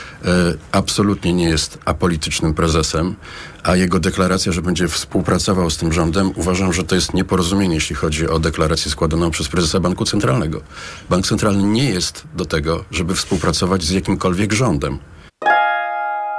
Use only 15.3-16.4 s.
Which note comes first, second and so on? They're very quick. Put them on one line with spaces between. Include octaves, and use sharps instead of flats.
D#5 G#5 F5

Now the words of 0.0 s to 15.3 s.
e, absolutnie nie jest apolitycznym prezesem, a jego deklaracja, że będzie współpracował z tym rządem, uważam, że to jest nieporozumienie, jeśli chodzi o deklarację składaną przez prezesa Banku Centralnego. Bank Centralny nie jest do tego, żeby współpracować z jakimkolwiek rządem.